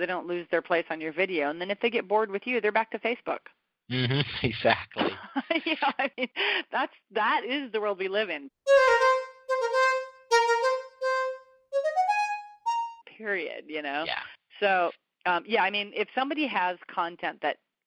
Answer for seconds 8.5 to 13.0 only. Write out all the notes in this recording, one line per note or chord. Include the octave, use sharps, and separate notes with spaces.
C#5
C5
A#4
C5
C5
A#4
C5
A#4
A#4
C5
C5
C#5
D#5
F#5
G#5
A#5